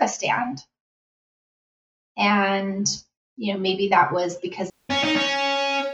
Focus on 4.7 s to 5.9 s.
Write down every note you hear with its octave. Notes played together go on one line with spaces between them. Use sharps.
C#4
D#4
C#4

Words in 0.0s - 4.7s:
a stand, and you know maybe that was because